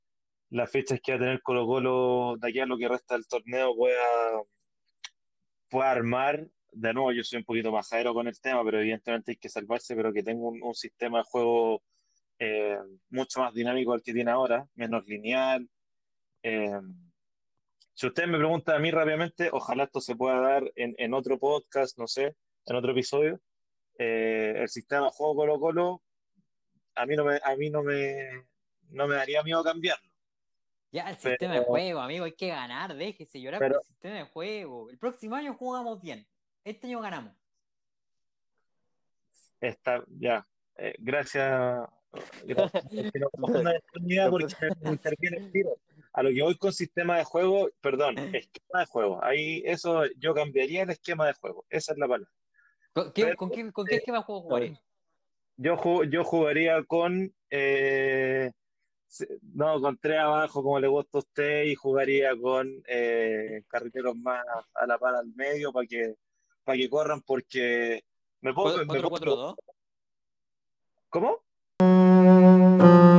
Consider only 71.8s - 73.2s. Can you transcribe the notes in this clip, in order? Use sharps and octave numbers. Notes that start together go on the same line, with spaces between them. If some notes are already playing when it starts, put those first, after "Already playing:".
Already playing: F#3
F3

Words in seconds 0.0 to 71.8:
las fechas que va a tener Colo-Colo de aquí a lo que resta del torneo pueda, pueda armar. De nuevo, yo soy un poquito majadero con el tema, pero evidentemente hay que salvarse, pero que tenga un, un sistema de juego eh, mucho más dinámico al que tiene ahora, menos lineal. Eh, si usted me pregunta a mí rápidamente, ojalá esto se pueda dar en, en otro podcast, no sé, en otro episodio. Eh, el sistema de juego Colo-Colo, a mí no me, a mí no me, no me daría miedo cambiarlo. Ya, el Pero- sistema de juego, amigo, hay que ganar, déjese llorar Pero- por el sistema de juego. El próximo año jugamos bien. Este año ganamos. Está, ya. Eh, gracias. Gracias. Porque no cojo una oportunidad porque me interviene el tiro. A lo que voy con sistema de juego, perdón, esquema de juego. Ahí eso yo cambiaría el esquema de juego. Esa es la palabra. ¿Con qué, Pero- con qué, con qué esquema de juego jugaría? Yo, yo jugaría con eh, no, con tres abajo, como le gusta a usted, y jugaría con eh, carrileros más a la par al medio para que, para que corran, porque me puedo- 4-4-2. ¿Cómo?